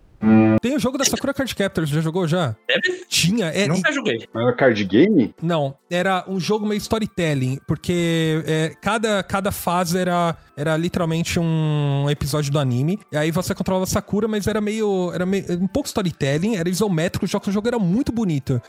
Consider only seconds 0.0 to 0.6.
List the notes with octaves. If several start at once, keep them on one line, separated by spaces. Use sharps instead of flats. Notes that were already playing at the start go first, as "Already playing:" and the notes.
A2